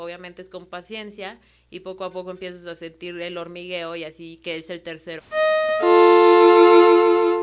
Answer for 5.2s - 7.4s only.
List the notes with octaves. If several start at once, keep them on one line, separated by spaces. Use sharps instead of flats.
D#5
F4 A4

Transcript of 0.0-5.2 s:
obviamente es con paciencia y poco a poco empiezas a sentir el hormigueo y así que es el tercer